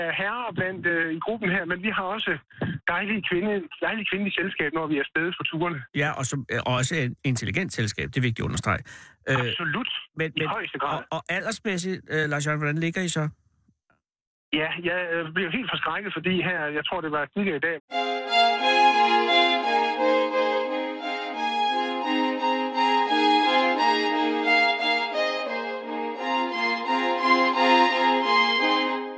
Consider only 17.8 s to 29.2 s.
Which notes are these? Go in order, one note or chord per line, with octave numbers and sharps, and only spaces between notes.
C4 G#4 F5
A#3 G#4 F5
C4 F4 G#4 G#5
A#3 F4 G#4
C4 F4 G#4 F5
A#3 D#4 G#4 G#5
A#3 D#4 G#4 C5
A#3 D#4 G#4 C5
C4 D#4 G#4
C4 D#4 G#4 F5
A#3 G#4 G#5
C4 F4 G#4
C4 D#4 G#4 A#5
C4 G#4 A#5
C4 G#4 A#5
A#3 D#4 G#4 G#5
C4 F4 G#4
A#3 D#4 G#4 A#5
A#3 D#4 G#4
A#3 G#4 F5
A#3 D#4 G#4 F5
C4 G#4 D#5
A#3 G#4 C5
A#3 D#4 G#4
C4 F4 G#4 A#5
A#3 F4 G#4 C6
C4 F4 G#4 A#5
C4 F4 G#4 C6
C4 F4 G#4 A#5
C4 F4 G#4
A#3 G#4 C6
C4 D#4 G#4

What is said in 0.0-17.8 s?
herrer blandt øh, i gruppen her, men vi har også dejlige kvinde, dejlige kvindelige selskab, når vi er afsted på turene. Ja, og som, øh, også et intelligent selskab, det er vigtigt at understrege. Øh, Absolut. men, I højeste grad. Og, og aldersmæssigt, øh, Lars hvordan ligger I så? Ja, jeg øh, blev helt forskrækket, fordi her, jeg tror det var tidligere i dag,